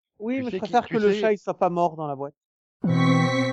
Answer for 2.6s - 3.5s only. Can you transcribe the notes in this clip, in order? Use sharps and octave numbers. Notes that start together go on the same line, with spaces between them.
B2 E3 C4 C#6 B6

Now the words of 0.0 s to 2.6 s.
Oui, Tu mais je préfère que le sais- chat il soit pas mort dans la boîte.